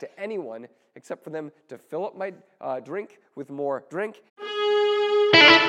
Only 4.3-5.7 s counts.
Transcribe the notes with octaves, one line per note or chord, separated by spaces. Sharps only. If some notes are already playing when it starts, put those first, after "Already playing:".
G#4
E4 A4
D4
E4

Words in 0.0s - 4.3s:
to anyone except for them to fill up my uh, drink with more drink